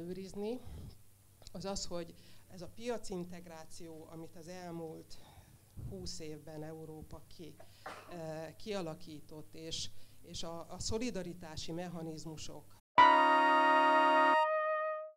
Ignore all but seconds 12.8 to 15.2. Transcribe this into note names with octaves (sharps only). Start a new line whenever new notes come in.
C#4 D#4 F4 D#5 A#5 B5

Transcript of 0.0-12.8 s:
őrizni, az az, hogy ez a piacintegráció, amit az elmúlt 20 évben Európa ki, eh, kialakított, és, és a, a szolidaritási mechanizmusok